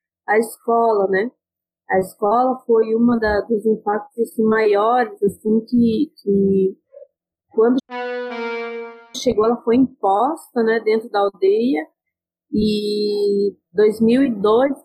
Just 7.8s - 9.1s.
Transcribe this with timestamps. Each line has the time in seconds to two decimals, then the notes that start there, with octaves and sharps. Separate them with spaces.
7.91 B3
8.30 A#3